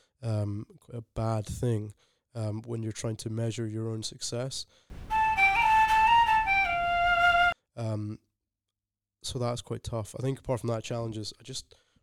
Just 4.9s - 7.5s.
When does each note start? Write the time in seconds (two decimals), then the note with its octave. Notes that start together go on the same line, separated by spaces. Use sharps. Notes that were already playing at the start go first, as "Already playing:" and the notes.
5.11 A5
5.37 G5
5.56 A#5
5.62 A5
5.88 A5
6.07 A#5
6.27 A5
6.46 G5
6.65 F5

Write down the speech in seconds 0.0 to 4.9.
um, a bad thing um, when you're trying to measure your own success.